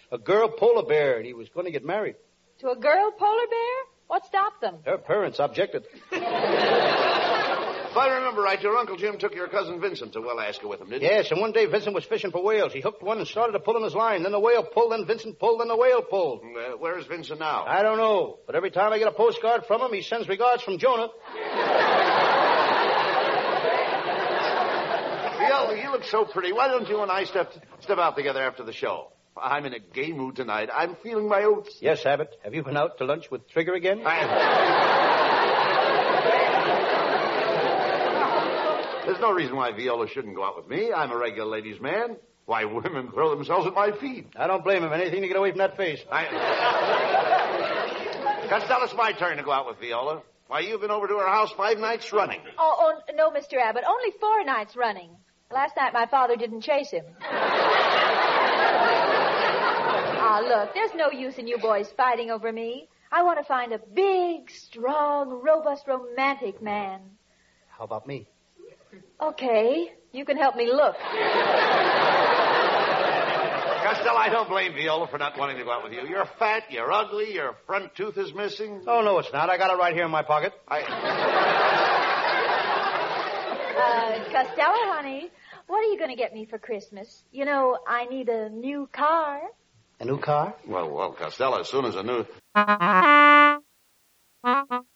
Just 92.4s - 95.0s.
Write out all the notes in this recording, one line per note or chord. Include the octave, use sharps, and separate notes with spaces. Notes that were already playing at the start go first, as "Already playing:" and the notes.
G#3
G#3
F3
G#3
F#3
F4
D4
B3
C#4
B3